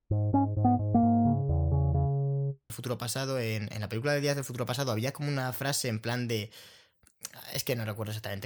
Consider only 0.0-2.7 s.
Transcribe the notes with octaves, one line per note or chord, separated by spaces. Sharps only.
G#2
G#2 C#4
G#2
B3
G#2
A#3
G#2
C#3
E2
C#3
C#3